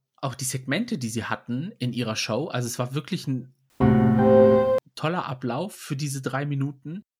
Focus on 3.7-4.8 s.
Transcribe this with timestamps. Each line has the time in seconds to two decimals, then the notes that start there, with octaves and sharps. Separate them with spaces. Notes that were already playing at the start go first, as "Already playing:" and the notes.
3.80 E1 A2 C3 F#4
4.19 C3 C5 G5